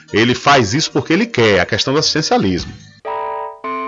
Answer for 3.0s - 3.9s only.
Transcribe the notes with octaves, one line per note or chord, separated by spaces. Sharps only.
A4 D5 E5 G5 A#5 B5
C4 A4 E5 C6 C#7 D7